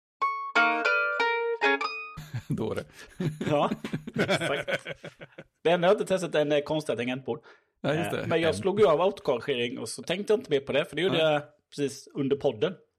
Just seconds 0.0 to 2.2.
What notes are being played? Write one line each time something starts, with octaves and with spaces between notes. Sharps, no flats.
C#6
A#3 D#4 C#6 F#6
B4 D5 F6
A#4
C#4 D#4 G#4 A#5
D6 D#6